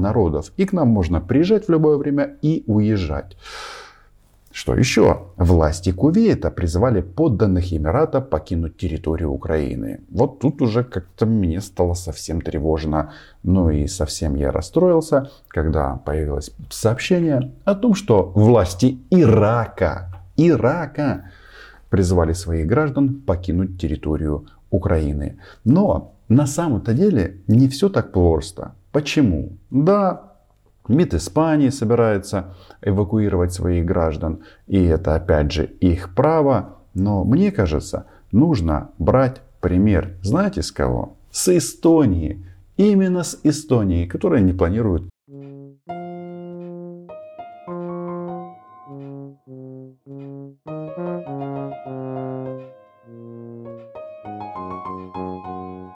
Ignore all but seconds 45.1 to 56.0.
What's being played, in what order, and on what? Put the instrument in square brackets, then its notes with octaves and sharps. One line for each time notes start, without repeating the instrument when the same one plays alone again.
[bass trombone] C#3
[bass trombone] F3 [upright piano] F5
[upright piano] D#5
F5
[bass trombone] F3 [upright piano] C6
[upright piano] C#6
C6
F#5
[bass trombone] C#3
C3
C#3
[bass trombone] D#3 [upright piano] D#5
[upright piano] C#5
[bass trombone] F3
[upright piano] D#5
[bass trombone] C#3 [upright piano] F#5
[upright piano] F5
D#5
F5
[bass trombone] C3 [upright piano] F5
[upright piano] F5
C5
[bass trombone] A#2
[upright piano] C#5
D#5
[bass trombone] G#2 [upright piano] F#5
[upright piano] G#5
[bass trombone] F#2 [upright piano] C6
[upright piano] C#6
[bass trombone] F#2 [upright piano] C6
[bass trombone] F#2 [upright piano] G#5
[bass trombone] F#2 [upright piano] F#5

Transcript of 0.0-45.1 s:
народов. И к нам можно приезжать в любое время и уезжать. Что еще? Власти Кувейта призвали подданных Эмирата покинуть территорию Украины. Вот тут уже как-то мне стало совсем тревожно. Ну и совсем я расстроился, когда появилось сообщение о том, что власти Ирака, Ирака призвали своих граждан покинуть территорию Украины. Но на самом-то деле не все так просто. Почему? Да, МИД Испании собирается эвакуировать своих граждан. И это опять же их право. Но мне кажется, нужно брать пример. Знаете с кого? С Эстонии. Именно с Эстонии, которая не планирует